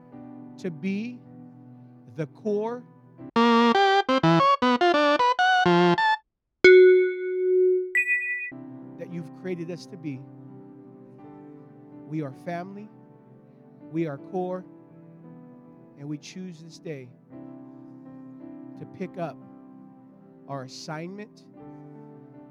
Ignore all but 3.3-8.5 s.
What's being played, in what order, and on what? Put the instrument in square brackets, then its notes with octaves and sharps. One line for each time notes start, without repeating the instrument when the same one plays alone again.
[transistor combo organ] A#3
G4
C4
E3
C#5
B3
F4
D4
B4
F#5
F3
A5
[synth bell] F#4
B6 D#7